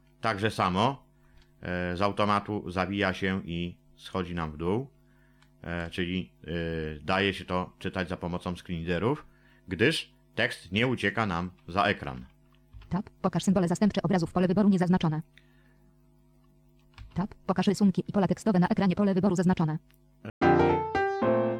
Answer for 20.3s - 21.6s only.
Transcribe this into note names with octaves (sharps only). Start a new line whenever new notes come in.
F2 D3 F3 G4
A#4
A4
G4
A#2 A3 C4 C5